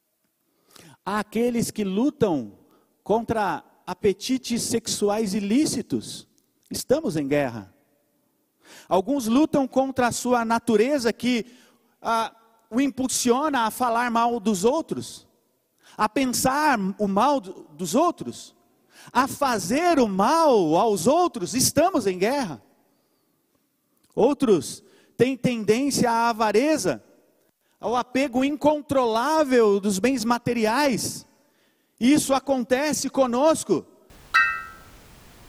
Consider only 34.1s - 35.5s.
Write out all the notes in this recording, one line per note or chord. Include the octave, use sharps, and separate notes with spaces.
E6 F6 G6 A#6 B6 E7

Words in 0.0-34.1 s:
Há aqueles que lutam contra apetites sexuais ilícitos. Estamos em guerra. Alguns lutam contra a sua natureza que ah, o impulsiona a falar mal dos outros, a pensar o mal dos outros, a fazer o mal aos outros. Estamos em guerra. Outros têm tendência à avareza, ao apego incontrolável dos bens materiais. Isso acontece conosco.